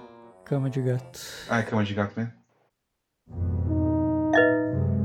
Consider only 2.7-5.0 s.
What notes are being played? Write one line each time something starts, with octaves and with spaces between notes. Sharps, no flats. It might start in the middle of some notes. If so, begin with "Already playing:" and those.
G#1 F2 B2
D#4
A#2 B4 D#5 E5
F#2 C3 G#3